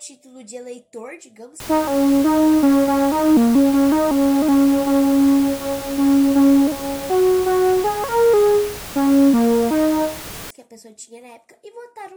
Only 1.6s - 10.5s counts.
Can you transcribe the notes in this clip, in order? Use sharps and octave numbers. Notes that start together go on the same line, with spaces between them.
D#4
C#4
D#4
C#4
C#4
D#4
A#3
C#4
C#4
D#4
C#4
D#4
C#4
C#4
C#4
C#4
C#4
D#4
C#4
F#4
F#4
G#4
C#5
A#4
G#4
C#4
A#3
D#4